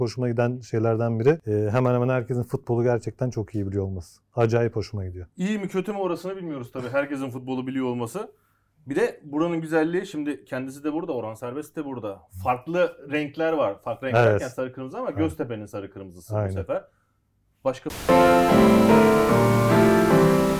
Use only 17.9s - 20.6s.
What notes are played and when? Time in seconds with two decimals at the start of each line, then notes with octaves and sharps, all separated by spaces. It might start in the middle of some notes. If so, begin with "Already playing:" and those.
18.09 F3 C4 F4 A4 C5
18.49 A2 G3 C4 E4
18.89 D3 A3 E4 A#4
19.29 A#2 G3 D4
19.69 F3 A3 E4 G4
20.10 E3 G3 C4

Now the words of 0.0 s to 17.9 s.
hoşuma giden şeylerden biri e, hemen hemen herkesin futbolu gerçekten çok iyi biliyor olması. Acayip hoşuma gidiyor. İyi mi kötü mü orasını bilmiyoruz tabii. Herkesin futbolu biliyor olması. Bir de buranın güzelliği şimdi kendisi de burada, Orhan Serbest de burada. Farklı renkler var. Farklı renk Evet. sarı kırmızı ama Göztepe'nin sarı kırmızısı Aynen. bu sefer. Başka